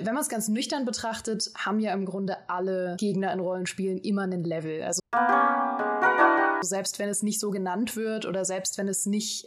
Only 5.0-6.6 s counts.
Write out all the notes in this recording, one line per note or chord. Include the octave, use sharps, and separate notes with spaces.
A#3 B3
C#4 G4
G#3
F#4 A#4 B4 F#5
D4 E4 F#4 D#5
G4